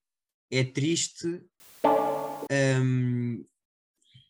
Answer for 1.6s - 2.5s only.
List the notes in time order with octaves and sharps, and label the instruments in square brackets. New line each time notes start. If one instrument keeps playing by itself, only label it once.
[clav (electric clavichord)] D3 C#4 D4